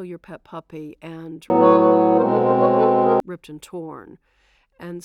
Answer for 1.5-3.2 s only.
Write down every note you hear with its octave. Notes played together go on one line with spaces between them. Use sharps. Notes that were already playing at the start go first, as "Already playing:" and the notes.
Already playing: A2 F#3 B3
B4 C#5
B2 G#3 C4 A#4 C5
A4 B4
A#4 C5
B4 C#5
A4 B4
G#4 A#4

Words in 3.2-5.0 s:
Ripped and Torn. And